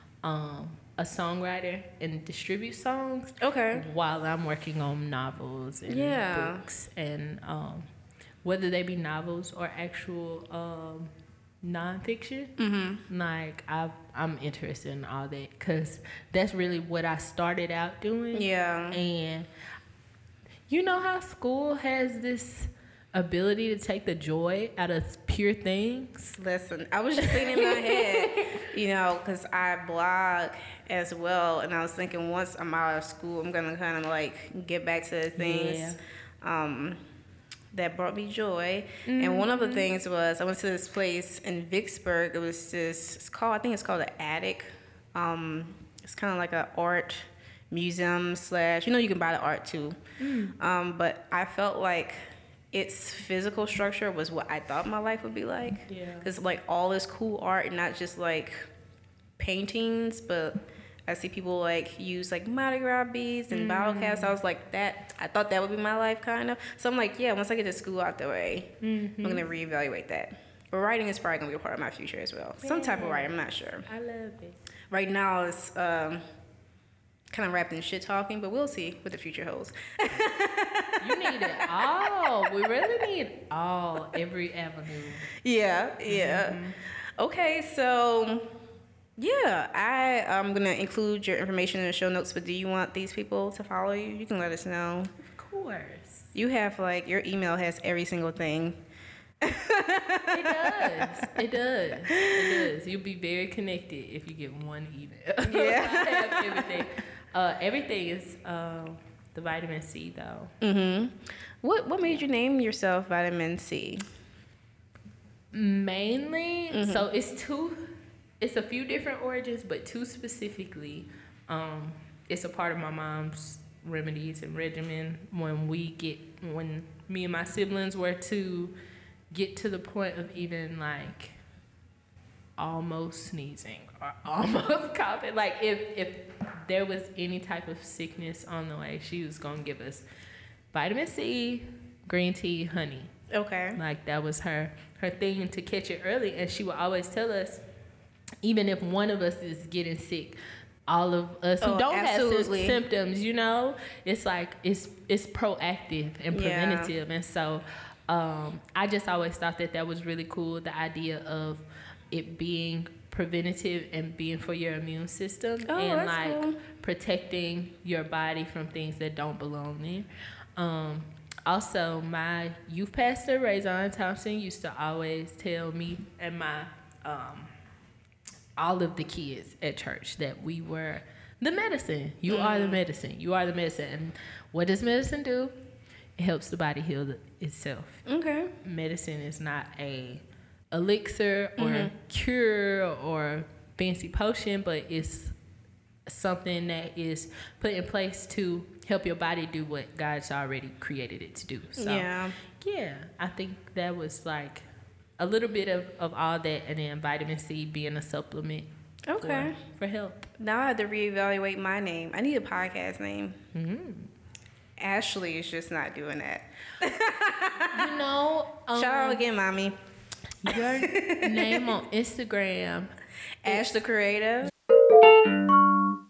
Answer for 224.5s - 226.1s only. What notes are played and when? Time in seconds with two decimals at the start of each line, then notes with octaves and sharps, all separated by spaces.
224.69 A#4 C5 D5
224.90 A4 F5
225.03 A4 F7
225.25 G2
225.49 C#6 F6